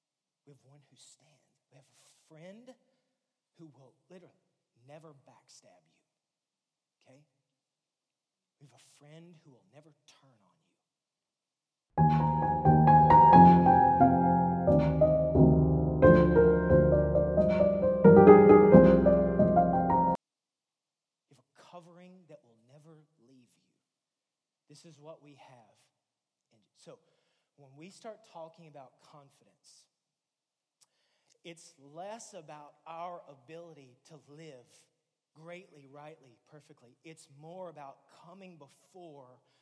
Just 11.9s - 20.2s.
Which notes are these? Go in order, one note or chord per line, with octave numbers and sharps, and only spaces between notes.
D#2 D#3 G#5
A#5
G#5
D#2 D#3 G5
G#5
A#5
F2 C3 F3 G#5
G5
F2 C3 F3 F5
D2 C3 D#3 D5
D#5
D2 C3 D#3
D2 D3 F3 C5
A#4
D2 D3 F3 C5
D5
D5
G2 F3 D#5
D5
C5
G2 F3 A#4
G4
G#4
G#4
C2 C3 F3 C5
D5
C2 C3 F3 D#5
F5
G5
A#5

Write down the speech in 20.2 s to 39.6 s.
You have a covering that will never leave you. This is what we have. And so when we start talking about confidence, it's less about our ability to live greatly, rightly, perfectly. It's more about coming before